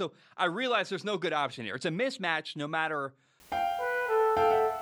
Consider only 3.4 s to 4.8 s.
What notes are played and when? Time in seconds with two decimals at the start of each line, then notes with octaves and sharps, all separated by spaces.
3.52 F5 G5
3.80 B4
4.09 A4
4.37 A4 F5 G5
4.50 E5 F#5